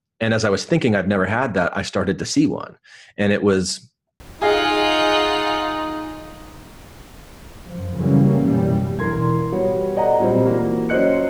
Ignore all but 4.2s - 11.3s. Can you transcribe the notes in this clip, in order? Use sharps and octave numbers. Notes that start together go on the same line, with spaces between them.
D#4 F4 G#4 D#5 F5 F#5
F#2 F3
C#3 E3 F#3 G3 A#3 C#4
F#2 B2 E3 G3
E1 E3 A#4 C6 G#6
G3 B3 F#4 C#5
A4 D5 D#5 F#5 A#5
A#2 F#3 G3 C4
E3 A#3 F#4
F#3 C#4 C5 D#5 F#6 C#7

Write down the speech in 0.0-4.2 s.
And as i was thinking i've never had that i started to see one. And it was